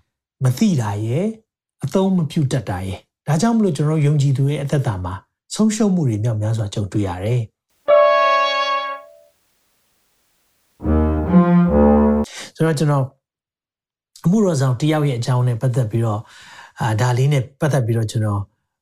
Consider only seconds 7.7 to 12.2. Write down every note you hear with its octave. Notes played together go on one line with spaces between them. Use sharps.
C#4 C#5 D5 E5
D#2
F3
D2